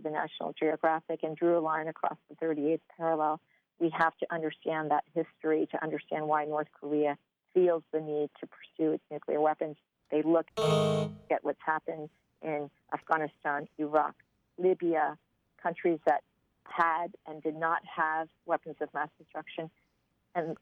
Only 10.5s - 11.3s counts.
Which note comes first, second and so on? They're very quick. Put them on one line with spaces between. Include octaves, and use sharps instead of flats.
A3 D#3 G#2 G#3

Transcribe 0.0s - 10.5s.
the National Geographic and drew a line across the 38th parallel. We have to understand that history to understand why North Korea feels the need to pursue its nuclear weapons. They look